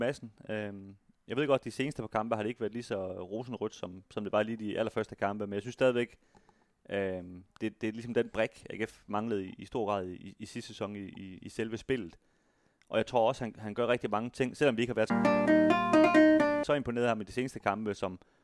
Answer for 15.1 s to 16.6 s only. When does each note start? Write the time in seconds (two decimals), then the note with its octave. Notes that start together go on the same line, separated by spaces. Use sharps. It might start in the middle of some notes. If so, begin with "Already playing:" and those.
Already playing: A#2 G3 A#3
15.25 D4
15.47 D#4
15.70 F4
15.93 D#4
16.04 F4
16.14 D#4
16.40 D4